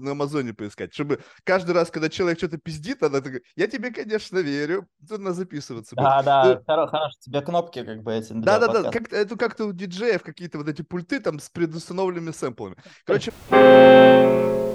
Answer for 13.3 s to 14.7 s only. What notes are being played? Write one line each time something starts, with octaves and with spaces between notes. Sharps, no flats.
C3 F#3 A3 C4 G4 G#4 C5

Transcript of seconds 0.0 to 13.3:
на Амазоне поискать, чтобы каждый раз, когда человек что-то пиздит, она такая, я тебе, конечно, верю, тут надо записываться. будет. Да, да, Ну, хоро- хорошо, тебе кнопки как бы эти для да-да-да, подкаста. как, это как-то у диджеев какие-то вот эти пульты там с предустановленными сэмплами. Короче,